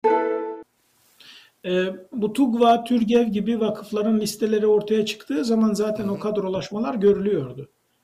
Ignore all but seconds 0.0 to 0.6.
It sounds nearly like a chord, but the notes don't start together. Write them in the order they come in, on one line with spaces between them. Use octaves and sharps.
A4 B4 E4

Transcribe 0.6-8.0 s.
E, bu TUGVA, TÜRGEV gibi vakıfların listeleri ortaya çıktığı zaman zaten Hı-hı. o kadrolaşmalar görülüyordu.